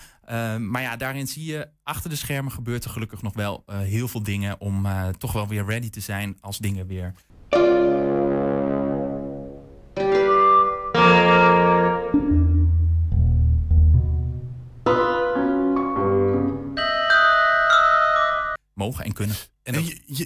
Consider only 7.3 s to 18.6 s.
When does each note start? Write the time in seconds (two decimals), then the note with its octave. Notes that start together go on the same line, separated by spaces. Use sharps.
7.53 C#2 F4 D5
9.96 G3 G4
10.12 B4 F5
10.27 D6
10.94 F2 A#3
12.14 D4
12.31 E2
13.12 D#1
13.71 D#2
13.94 B2
14.86 F4 B4 B5 D#6 E6
15.35 F#3 C#4
15.76 C#6
15.96 G2 G3 B3
16.33 C#3
16.77 D#5 E5 G6 F#7
17.10 D#6 F#6 G6
17.70 E6 F6
18.16 D6